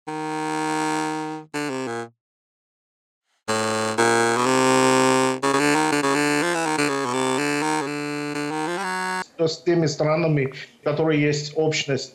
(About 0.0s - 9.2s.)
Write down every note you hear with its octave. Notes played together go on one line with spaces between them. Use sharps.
D#3
D3
C3
A#2
A2
A#2
B2
C3
C#3
C#3
D3
D#3
D3
C#3
D3
F3
E3
D#3
D3
C#3
B2
C3
D3
D#3
C#3
D3
D3
D#3
F3
G3
F#3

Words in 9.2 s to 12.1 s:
с теми странами, которые есть общность.